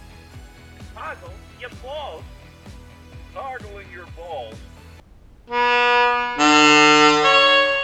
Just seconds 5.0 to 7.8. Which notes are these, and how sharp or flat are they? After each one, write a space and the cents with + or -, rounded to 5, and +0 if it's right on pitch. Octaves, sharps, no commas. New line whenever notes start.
B3 -30
D3 +40
C#5 +0